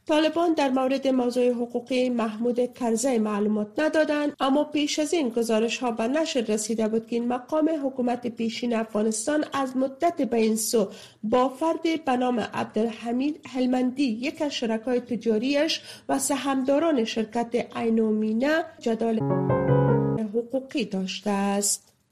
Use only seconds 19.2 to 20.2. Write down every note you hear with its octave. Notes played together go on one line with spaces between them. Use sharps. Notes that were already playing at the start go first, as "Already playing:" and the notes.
Already playing: C#3
F#3 C#5
C#2 C5
C#3 B4
G#3 A#4